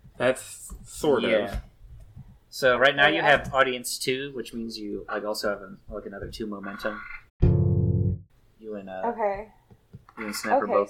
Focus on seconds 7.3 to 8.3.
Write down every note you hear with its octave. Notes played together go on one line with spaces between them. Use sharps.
A1 F#2 C#3 F3